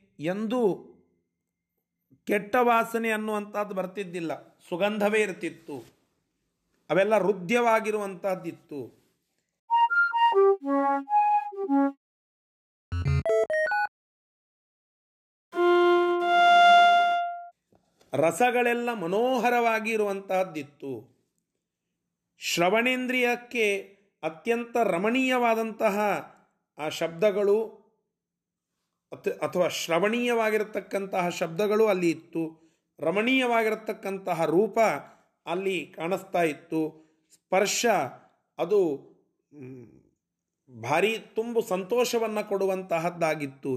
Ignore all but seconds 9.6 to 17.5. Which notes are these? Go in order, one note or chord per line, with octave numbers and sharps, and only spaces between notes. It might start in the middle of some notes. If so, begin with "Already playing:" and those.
A#5
F6
A#5
G4
C#4
G#5
G4
C#4
F2
E2 C#3
A4 E5
D#5 A#6
G#5 F#6
F4
F5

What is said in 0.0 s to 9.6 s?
ಎಂದೂ ಕೆಟ್ಟ ವಾಸನೆ ಅನ್ನುವಂಥದ್ದು ಬರ್ತಿದ್ದಿಲ್ಲ. ಸುಗಂಧವೇ ಇರ್ತಿತ್ತು. ಅವೆಲ್ಲ ಹೃದ್ಯವಾಗಿರುವಂತಹದ್ದಿತ್ತು